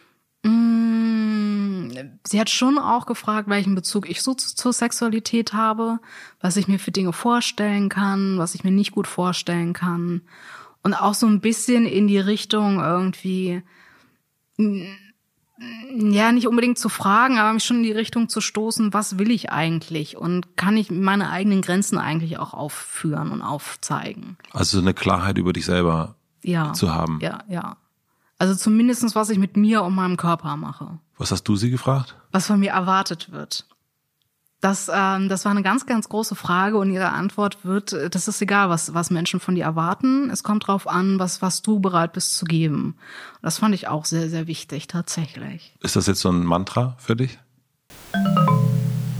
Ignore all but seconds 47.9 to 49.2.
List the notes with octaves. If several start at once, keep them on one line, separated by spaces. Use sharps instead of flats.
G3
E3
D#3
B2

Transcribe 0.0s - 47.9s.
Mm, sie hat schon auch gefragt, welchen Bezug ich so zur Sexualität habe, was ich mir für Dinge vorstellen kann, was ich mir nicht gut vorstellen kann. Und auch so ein bisschen in die Richtung irgendwie, ja, nicht unbedingt zu fragen, aber mich schon in die Richtung zu stoßen, was will ich eigentlich und kann ich meine eigenen Grenzen eigentlich auch aufführen und aufzeigen. Also eine Klarheit über dich selber ja, zu haben. Ja, ja. Also zumindestens, was ich mit mir und meinem Körper mache. Was hast du sie gefragt? Was von mir erwartet wird. Das, ähm, das war eine ganz, ganz große Frage und ihre Antwort wird, äh, das ist egal, was, was Menschen von dir erwarten. Es kommt drauf an, was, was du bereit bist zu geben. Das fand ich auch sehr, sehr wichtig, tatsächlich. Ist das jetzt so ein Mantra für dich?